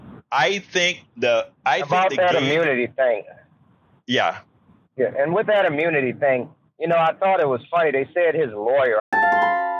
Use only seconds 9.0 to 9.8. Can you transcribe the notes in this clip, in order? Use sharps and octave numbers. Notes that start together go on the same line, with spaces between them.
A5
F5
C6
B5